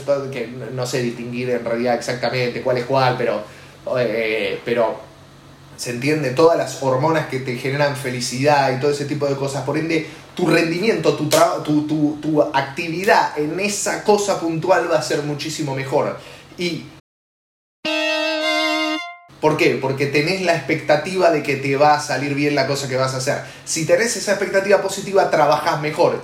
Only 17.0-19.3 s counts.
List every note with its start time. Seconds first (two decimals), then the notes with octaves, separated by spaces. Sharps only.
17.86 D#4 E5 A5
18.41 F5 C6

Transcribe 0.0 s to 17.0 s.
que no sé distinguir en realidad exactamente cuál es cuál, pero, eh, pero se entiende, todas las hormonas que te generan felicidad y todo ese tipo de cosas, por ende, tu rendimiento, tu, tu, tu, actividad en esa cosa puntual va a ser muchísimo mejor. Y